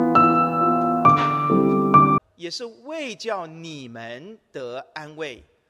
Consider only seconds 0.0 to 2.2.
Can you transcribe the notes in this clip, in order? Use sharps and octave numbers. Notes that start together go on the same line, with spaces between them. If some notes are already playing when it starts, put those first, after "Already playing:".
Already playing: E3 B3 F4
E3 E6
B3 F4
D3 D6
G3 C4 E4 A4
D3 D6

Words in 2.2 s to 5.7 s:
也是为叫你们得安慰。